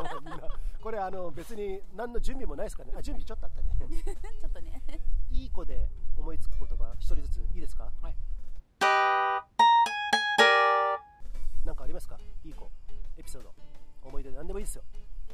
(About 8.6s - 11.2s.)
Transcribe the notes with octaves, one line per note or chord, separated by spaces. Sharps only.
G4 B4 D#5
A#5
G#5
G#5
G4 A#4 D5 G#5